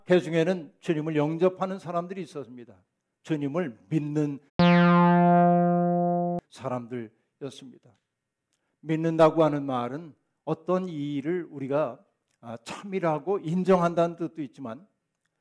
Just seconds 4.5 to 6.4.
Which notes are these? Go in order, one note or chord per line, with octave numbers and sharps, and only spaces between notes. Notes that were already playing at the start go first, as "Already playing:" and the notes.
F3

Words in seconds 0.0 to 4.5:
그 중에는 주님을 영접하는 사람들이 있었습니다. 주님을 믿는